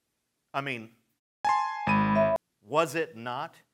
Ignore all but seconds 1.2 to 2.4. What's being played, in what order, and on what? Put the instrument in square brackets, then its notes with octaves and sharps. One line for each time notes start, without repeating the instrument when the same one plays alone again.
[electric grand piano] G#5 A5 C6
[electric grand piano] G#1 D#7 [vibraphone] G#3 B5
[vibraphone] C#5 E5 B5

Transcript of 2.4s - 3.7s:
was it not